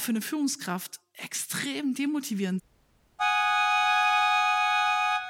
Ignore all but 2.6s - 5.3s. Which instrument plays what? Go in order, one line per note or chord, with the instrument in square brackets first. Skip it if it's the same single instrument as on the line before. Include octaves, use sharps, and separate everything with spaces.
[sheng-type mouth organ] F#5 G#5 D#6